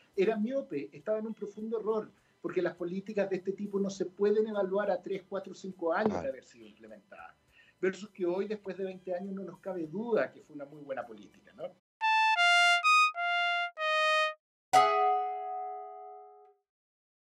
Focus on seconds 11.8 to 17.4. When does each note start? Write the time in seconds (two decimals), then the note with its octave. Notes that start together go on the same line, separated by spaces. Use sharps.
12.02 A5
12.36 F5
12.84 D#6
13.17 F5
13.79 D#5
14.73 G#4 E5 F#5